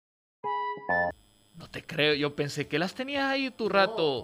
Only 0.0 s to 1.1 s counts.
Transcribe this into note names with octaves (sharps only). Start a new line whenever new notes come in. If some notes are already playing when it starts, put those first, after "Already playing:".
G#4 B5
F2 A6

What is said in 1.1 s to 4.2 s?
No te creo. Yo pensé que las tenías ahí tu No, rato.